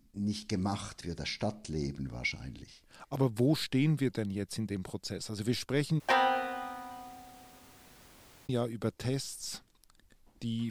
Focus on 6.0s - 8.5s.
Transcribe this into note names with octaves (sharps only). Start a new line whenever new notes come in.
B3 C4 A#4 G5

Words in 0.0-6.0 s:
nicht gemacht für das Stadtleben wahrscheinlich. Aber wo stehen wir denn jetzt in dem Prozess? Also wir sprechen